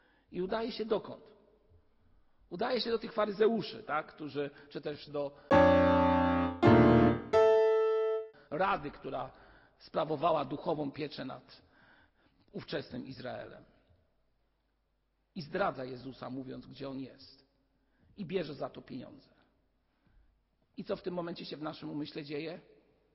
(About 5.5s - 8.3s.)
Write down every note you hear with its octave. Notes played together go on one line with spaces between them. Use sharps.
F2 D4 C#5
E1 A#2 D#3 A3 D4 F4
A4 E5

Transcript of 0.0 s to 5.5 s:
i udaje się dokąd? Udaje się do tych faryzeuszy, tak? Którzy, czy też do